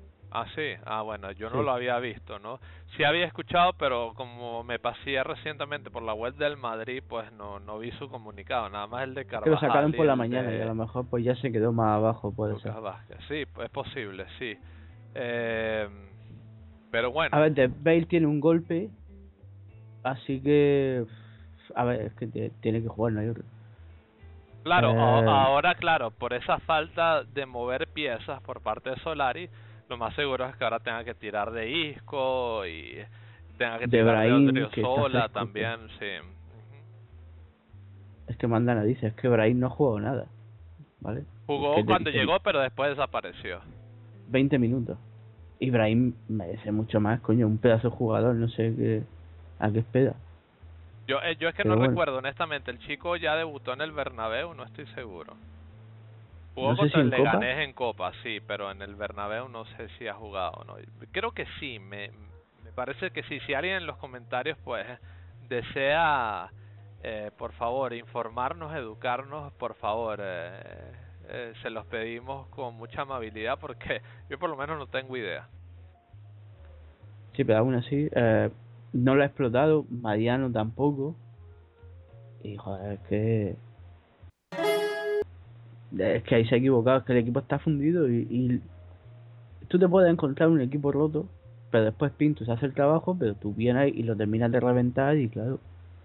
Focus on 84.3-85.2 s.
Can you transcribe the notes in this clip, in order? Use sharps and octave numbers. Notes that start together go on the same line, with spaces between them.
F#3
E4
G#4